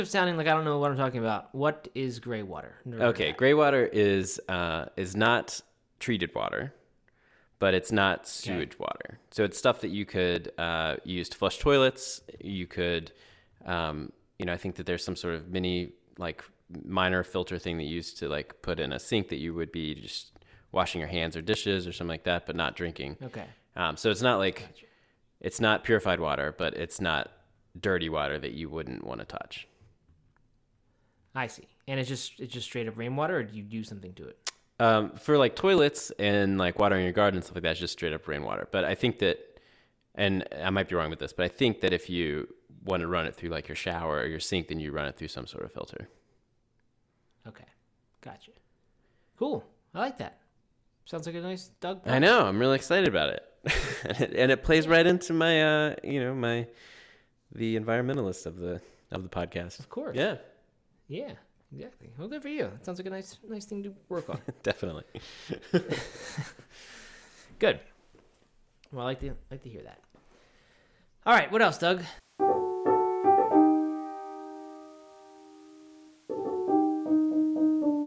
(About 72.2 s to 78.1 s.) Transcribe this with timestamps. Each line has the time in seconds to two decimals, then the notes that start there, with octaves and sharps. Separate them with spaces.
72.39 G4
72.48 F#4 A4
72.85 F#4 A4
73.24 G4
73.38 A4
73.51 D#4 G4
76.29 A4
76.37 G4
76.45 F#4 A4
76.67 D#4 G4
77.06 D#4
77.31 D#4
77.56 D#4
77.82 D4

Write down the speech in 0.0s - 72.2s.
of sounding like I don't know what I'm talking about, what is gray water? Okay, gray water is uh, is not treated water, but it's not sewage water. So it's stuff that you could uh, use to flush toilets. You could, um, you know, I think that there's some sort of mini like minor filter thing that you use to like put in a sink that you would be just washing your hands or dishes or something like that, but not drinking. Okay. Um, so it's not like it's not purified water, but it's not dirty water that you wouldn't want to touch. I see. And it's just it's just straight up rainwater, or do you do something to it? Um, for like toilets and like watering your garden and stuff like that, it's just straight up rainwater. But I think that, and I might be wrong with this, but I think that if you want to run it through like your shower or your sink, then you run it through some sort of filter. Okay, gotcha. Cool. I like that. Sounds like a nice Doug. I know. I'm really excited about it, and, it and it plays right into my, uh, you know, my the environmentalist of the of the podcast. Of course. Yeah, Yeah. Exactly. Well, good for you. That sounds like a nice, nice thing to work on. definitely. Good. Well, I like to like to hear that. All right, what else, Doug?